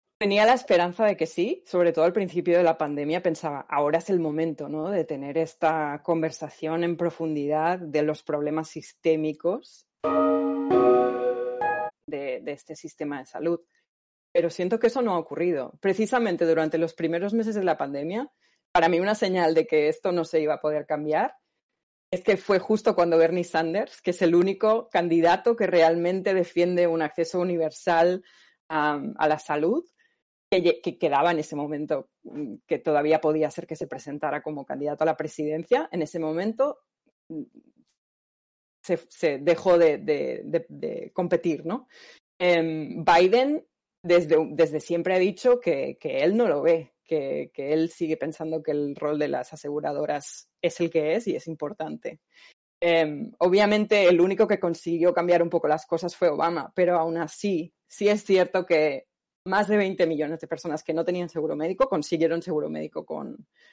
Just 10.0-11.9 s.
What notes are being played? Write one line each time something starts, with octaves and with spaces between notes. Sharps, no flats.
C#4 A#4 D#5 D6
F#4 B4 D#5
D#5 G#5